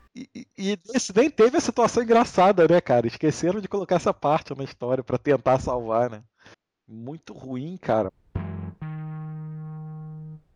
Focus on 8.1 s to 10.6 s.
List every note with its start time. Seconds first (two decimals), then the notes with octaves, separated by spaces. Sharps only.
8.35 F#2 E3 G#3
8.82 D#3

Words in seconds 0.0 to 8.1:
E, e esse nem teve a situação engraçada, né, cara? Esqueceram de colocar essa parte na história para tentar salvar, né? Muito ruim, cara.